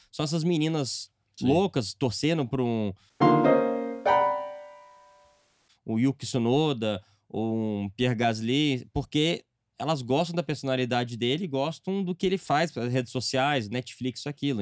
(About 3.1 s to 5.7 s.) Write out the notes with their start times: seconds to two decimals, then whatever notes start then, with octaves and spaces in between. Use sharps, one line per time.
3.20 D3 D#3 F3 A#3 F5 C6
3.44 A#3 C#4 C5 D#5
4.06 D5 F#5 G5 A#5 B5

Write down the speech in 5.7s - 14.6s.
um Yuki Tsunoda ou um Pierre Gasly, porque elas gostam da personalidade dele, gostam do que ele faz pelas redes sociais, Netflix, aquilo.